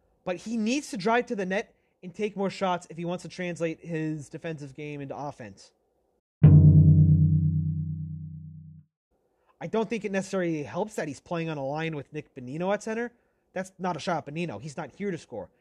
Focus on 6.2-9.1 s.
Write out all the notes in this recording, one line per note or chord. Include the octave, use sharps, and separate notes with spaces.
F#2 D3 D#3